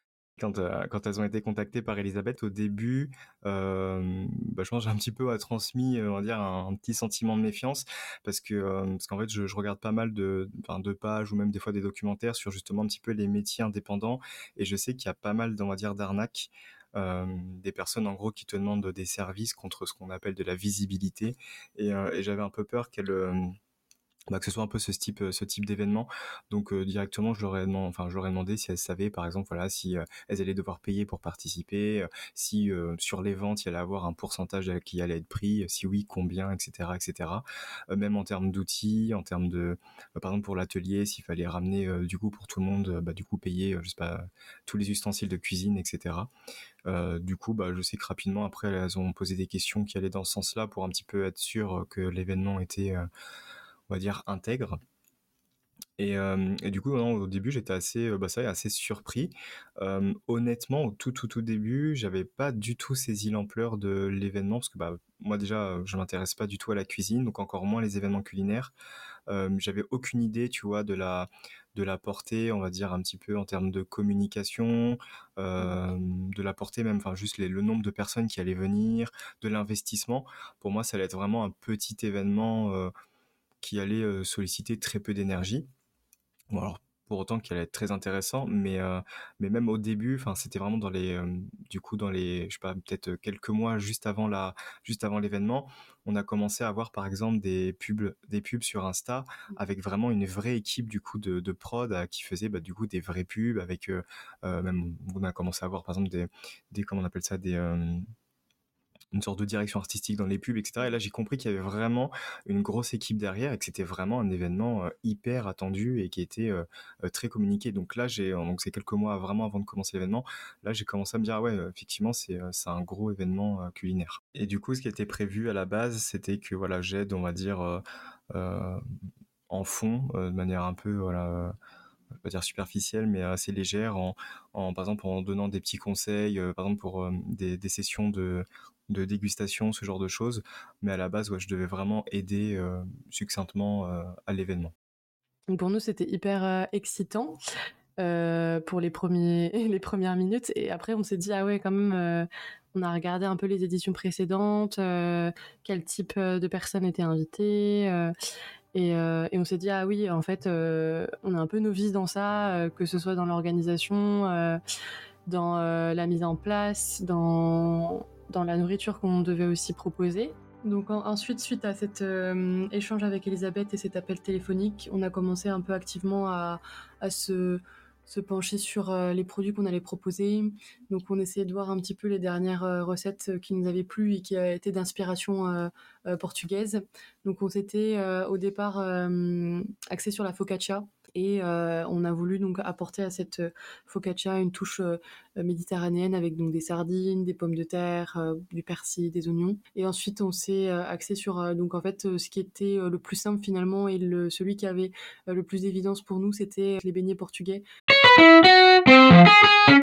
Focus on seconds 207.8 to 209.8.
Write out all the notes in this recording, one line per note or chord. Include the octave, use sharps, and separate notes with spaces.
C#5
B4
E4
F#4
C4
F3
G#4
G#4
C#4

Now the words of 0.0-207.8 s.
Quand, quand elles ont été contactées par Elisabeth au début, euh, bah, je pense j'ai un petit peu transmis, on va dire, un, petit sentiment de méfiance parce que parce qu'en fait, je, je, regarde pas mal de, de pages ou même des fois des documentaires sur justement un petit peu les métiers indépendants et je sais qu'il y a pas mal, on va dire, d'arnaques euh, des personnes en gros qui te demandent des services contre ce qu'on appelle de la visibilité. Et, euh, et j'avais un peu peur qu'elle euh, bah, que ce soit un peu ce type ce type d'événement. Donc euh, directement je leur ai demandé enfin je leur ai demandé si elles savaient par exemple voilà si euh, elles allaient devoir payer pour participer si sur les ventes il allait avoir un pourcentage qui allait être pris si oui combien etc etc même en termes d'outils en termes de par exemple pour l'atelier s'il fallait ramener du coup pour tout le monde bah, du coup payer je sais pas tous les ustensiles de cuisine etc du coup bah je sais que rapidement après elles ont posé des questions qui allaient dans ce sens là pour un petit peu être sûr que l'événement était on va dire, intègre. Et, euh, du coup, au début, j'étais assez, euh, bah, ça, assez surpris. Euh, honnêtement, tout, tout, tout début, j'avais pas du tout saisi l'ampleur de l'événement parce que, bah, moi déjà, je m'intéresse pas du tout à la cuisine, donc encore moins les événements culinaires. J'avais aucune idée, tu vois, de la, de la portée, on va dire un petit peu en termes de communication, de la portée même, enfin juste les, le nombre de personnes qui allaient venir, de l'investissement. Pour moi, ça allait être vraiment un petit événement. Qui allait euh, solliciter très peu d'énergie. Bon alors pour autant allait être très intéressant mais euh, mais même au début c'était vraiment dans les euh, du coup dans les je sais pas peut-être quelques mois juste avant la juste avant l'événement on a commencé à voir par exemple des pubs des pubs sur Insta avec vraiment une vraie équipe du coup de, prod qui faisait bah, du coup des vraies pubs avec même on a commencé à voir par exemple des des comment on appelle ça des une sorte de direction artistique dans les pubs, etc. Et là, j'ai compris qu'il y avait vraiment une grosse équipe derrière et que c'était vraiment un événement euh, hyper attendu et qui était euh, euh, très communiqué. Donc là, j'ai donc c'est quelques mois vraiment avant de commencer l'événement. Là, j'ai commencé à me dire ah ouais, effectivement, c'est c'est un gros événement culinaire. Et du coup, ce qui était prévu à la base, c'était que voilà, j'aide, on va dire en fond, de manière un peu voilà pas dire superficielle, mais assez légère, en, en, par exemple en donnant des petits conseils, par exemple pour des, des, sessions de, de dégustation, ce genre de choses. Mais à la base, je devais vraiment aider euh, succinctement euh, à l'événement. Pour nous, c'était hyper euh, excitant. pour les premiers les premières minutes et après on s'est dit ah ouais quand même on a regardé un peu les éditions précédentes quel type de personnes étaient invitées et, et, on s'est dit ah oui en fait on est un peu novice dans ça que ce soit dans l'organisation dans la mise en place dans dans la nourriture qu'on devait aussi proposer. Donc ensuite, suite à cet euh, échange avec Elisabeth et cet appel téléphonique, on a commencé un peu activement à, se pencher sur euh, les produits qu'on allait proposer. Donc on essayait de voir un petit peu les dernières euh, recettes qui nous avaient plu et qui étaient d'inspiration portugaise. Donc on s'était au départ axé sur la focaccia et on a voulu donc apporter à cette focaccia une touche méditerranéenne avec donc des sardines, des pommes de terre, du persil, des oignons. Et ensuite on s'est axé sur donc en fait ce qui était le plus simple finalement et le, celui qui avait le plus d'évidence pour nous c'était les beignets portugais